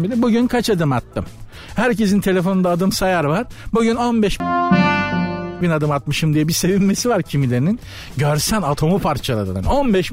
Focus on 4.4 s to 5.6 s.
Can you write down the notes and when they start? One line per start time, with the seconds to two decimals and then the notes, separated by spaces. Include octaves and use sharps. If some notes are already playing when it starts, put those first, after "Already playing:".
Already playing: F2 F4
4.71 G1 D4
5.12 F3